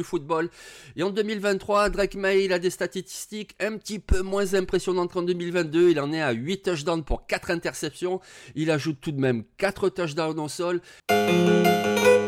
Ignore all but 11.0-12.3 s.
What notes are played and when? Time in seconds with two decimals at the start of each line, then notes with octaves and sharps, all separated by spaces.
11.09 G#2 F5
11.28 F3
11.47 G#2
11.65 G#2 F5
11.84 G#2
11.97 A#4
12.02 G#2 B4